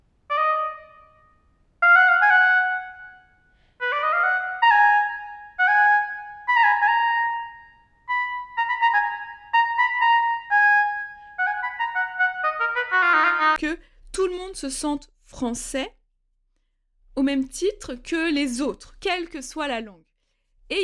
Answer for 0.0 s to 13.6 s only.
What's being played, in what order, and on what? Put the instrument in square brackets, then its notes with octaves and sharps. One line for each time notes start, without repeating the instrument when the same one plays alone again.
[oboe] D5
D#5
F5
F#5
F5
G#5
F#5
B4
D5
D#5
F5
F#5
A#5
G#5
F#5
G#5
B5
A#5
G#5
G#5
A#5
B5
A#5
B5
A#5
G#5
A#5
B5
A#5
G#5
F#5
G#5
B5
A#5
F#5
F#5
D#5
A#4
B4
F#4
F4
D#4
F4
D#4